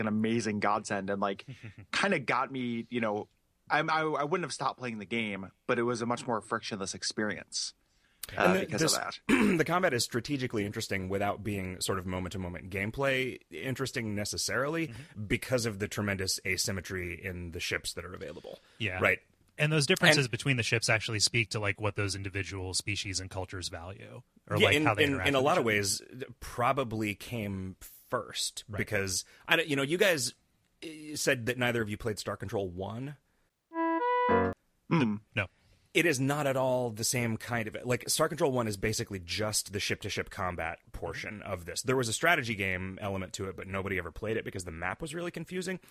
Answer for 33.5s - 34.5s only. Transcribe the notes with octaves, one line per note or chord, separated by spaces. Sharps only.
E4
B4
F#2 A#3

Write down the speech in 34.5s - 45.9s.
No. It is not at all the same kind of like Star Control 1 is basically just the ship to ship combat portion of this. There was a strategy game element to it, but nobody ever played it because the map was really confusing.